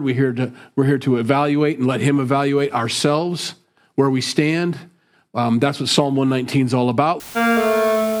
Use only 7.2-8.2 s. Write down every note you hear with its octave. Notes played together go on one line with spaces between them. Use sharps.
A#3
A3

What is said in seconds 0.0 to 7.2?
We're here to, we're here to evaluate and let Him evaluate ourselves where we stand. Um, that's what Psalm 119 is all about.